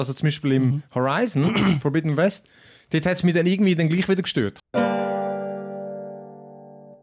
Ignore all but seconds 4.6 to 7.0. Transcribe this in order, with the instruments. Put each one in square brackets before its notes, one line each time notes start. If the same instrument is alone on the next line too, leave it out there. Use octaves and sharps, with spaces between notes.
[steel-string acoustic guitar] D3 G3 A#3 B4 D5 F5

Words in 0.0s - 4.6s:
Also zum Beispiel im Horizon, Forbidden West, dort hat es mich dann irgendwie dann gleich wieder gestört.